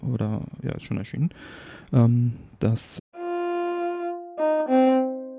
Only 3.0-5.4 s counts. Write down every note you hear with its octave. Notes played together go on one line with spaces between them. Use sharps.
F4
D#4
C4